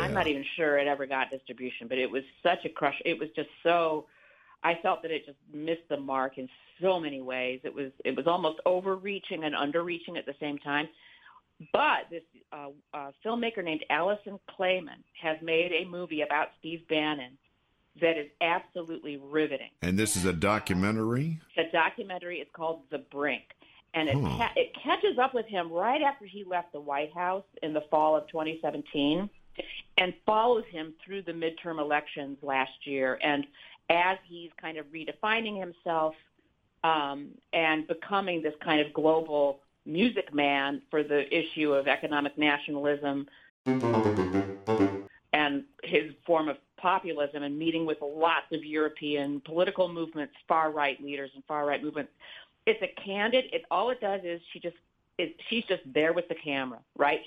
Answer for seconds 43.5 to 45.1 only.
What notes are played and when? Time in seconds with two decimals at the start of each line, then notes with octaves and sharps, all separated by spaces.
43.67 C3
43.82 A#2
43.93 A2
44.04 G#2
44.17 F#2
44.34 G2
44.67 A2
44.79 G2